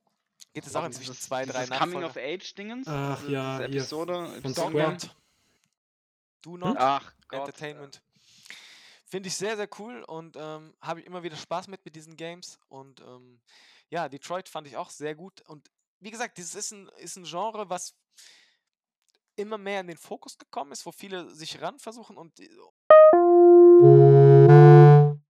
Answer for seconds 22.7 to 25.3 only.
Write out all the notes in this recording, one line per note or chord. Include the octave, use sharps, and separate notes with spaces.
D#5
F4
C#3
D3